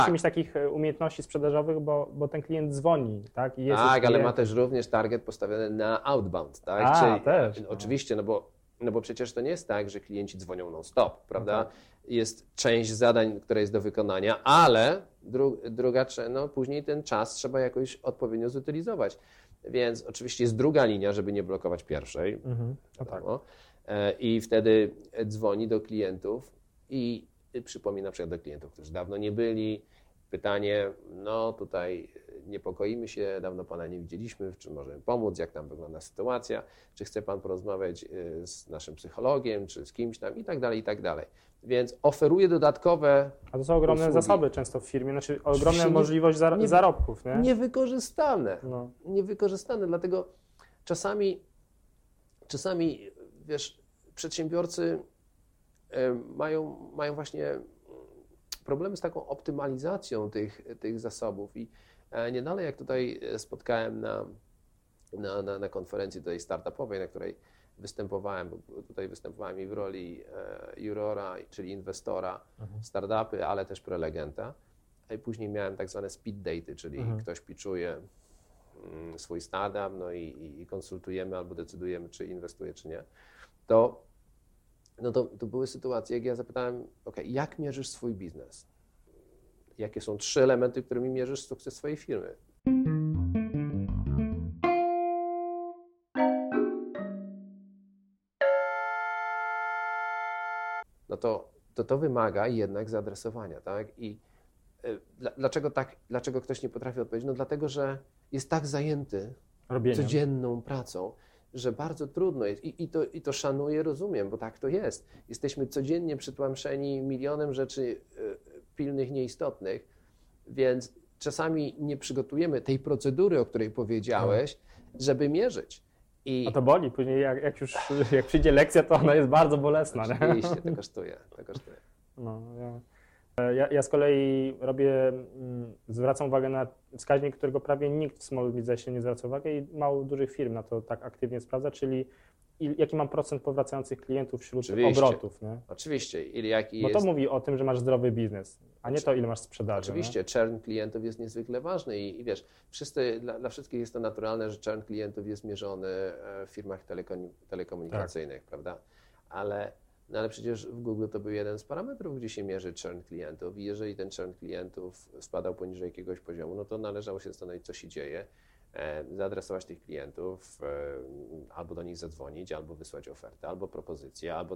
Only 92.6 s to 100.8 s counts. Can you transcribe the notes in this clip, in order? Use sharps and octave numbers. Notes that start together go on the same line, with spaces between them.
C4
D#3
F2
A3
D3
G2
G1
C#2
A3
E2
F4
C4 D#4 C5 D#5 F#5 A#5
B3 D4 F4 F#4 G#4 A4
G3 D5
A4 C#5 F5